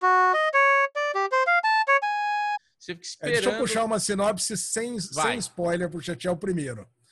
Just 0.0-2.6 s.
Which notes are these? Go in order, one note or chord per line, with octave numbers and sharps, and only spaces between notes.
F#4
D#5
C#5
D5
G4
C5
F5
A5
C#5
G#5